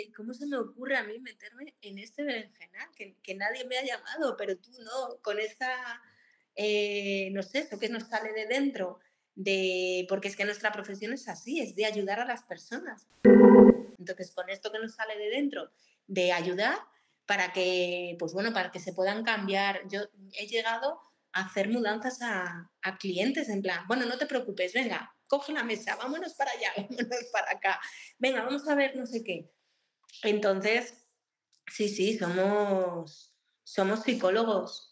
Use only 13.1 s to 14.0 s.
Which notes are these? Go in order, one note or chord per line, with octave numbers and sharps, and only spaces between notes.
G#3 A3 B3 G4 A#4 B4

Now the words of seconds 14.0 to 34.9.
Entonces, con esto que nos sale de dentro, de ayudar, para que, pues bueno, para que se puedan cambiar. Yo he llegado a hacer mudanzas a, clientes en plan, bueno, no te preocupes, venga, coge la mesa, vámonos para allá, vámonos para acá, venga, vamos a ver no sé qué. Entonces, sí, sí, somos, somos psicólogos.